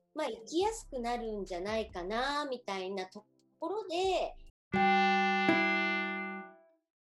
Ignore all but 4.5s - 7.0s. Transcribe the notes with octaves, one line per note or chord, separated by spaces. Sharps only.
G3 D4 F#4 G5
E4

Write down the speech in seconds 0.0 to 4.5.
まあ、生きやすくなるんじゃないかな、みたいなところで、